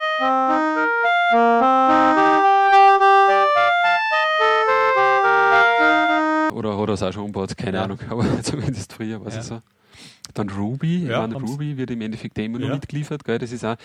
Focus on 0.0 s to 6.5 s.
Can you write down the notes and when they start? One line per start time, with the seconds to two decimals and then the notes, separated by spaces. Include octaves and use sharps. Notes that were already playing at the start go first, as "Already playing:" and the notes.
Already playing: D#5
0.20 C4
0.48 D#4
0.76 A#4
1.04 F5
1.32 A#3
1.60 C4
1.88 D#4
2.16 G4
2.44 G5
2.72 G4
3.00 G4
3.28 D5
3.56 F5
3.84 A5
4.12 D#5
4.40 A4
4.68 C5
4.96 G4
5.24 A#4
5.52 F5
5.80 D#4
6.08 D#4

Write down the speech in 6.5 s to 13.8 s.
Oder hat er es auch schon umgebaut, keine Ja. Ahnung, aber zumindest früher war es Ja. so. Dann Ruby, Ja, meine, Ruby wird im Endeffekt immer nur mitgeliefert, gell, das ist auch,